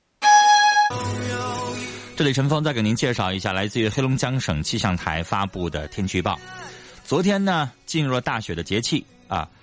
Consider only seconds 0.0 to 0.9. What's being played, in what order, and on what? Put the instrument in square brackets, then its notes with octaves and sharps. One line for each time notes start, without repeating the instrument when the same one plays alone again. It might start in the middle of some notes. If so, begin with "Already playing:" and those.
[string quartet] G#5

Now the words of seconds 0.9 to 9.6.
这里陈峰再给您介绍一下来自于黑龙江省气象台发布的天气预报。昨天呢，进入了大雪的节气啊，